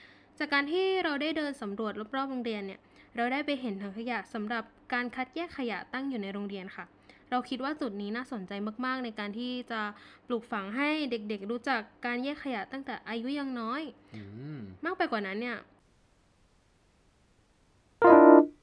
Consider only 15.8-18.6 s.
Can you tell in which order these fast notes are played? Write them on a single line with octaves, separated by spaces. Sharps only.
A#4 F4 D#5 E4 D4